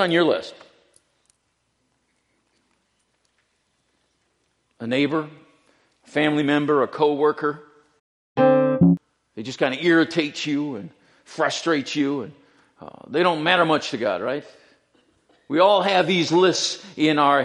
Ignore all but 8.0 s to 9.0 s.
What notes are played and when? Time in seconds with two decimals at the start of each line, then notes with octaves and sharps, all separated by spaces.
8.37 D3 C4
8.81 F3 C#4